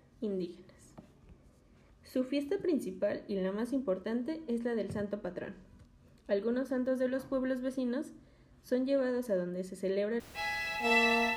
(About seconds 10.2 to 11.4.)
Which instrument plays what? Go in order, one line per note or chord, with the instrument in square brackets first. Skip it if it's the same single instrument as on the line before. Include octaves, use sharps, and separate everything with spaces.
[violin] E5 G#5
[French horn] A#3 [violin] E5 A5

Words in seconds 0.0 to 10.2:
indígenas. Su fiesta principal y la más importante es la del Santo Patrón, algunos santos de los pueblos vecinos son llevados a donde se celebra